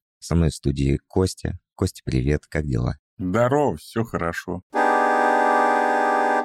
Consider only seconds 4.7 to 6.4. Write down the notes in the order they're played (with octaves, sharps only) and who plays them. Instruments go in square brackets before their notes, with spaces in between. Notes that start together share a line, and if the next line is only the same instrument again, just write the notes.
[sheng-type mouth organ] B3 D4 D#4 G4 G#4